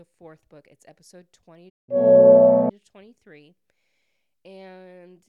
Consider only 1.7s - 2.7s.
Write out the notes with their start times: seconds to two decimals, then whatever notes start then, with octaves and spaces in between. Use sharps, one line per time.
1.90 B2 F#3 A3 C#5
2.19 C#5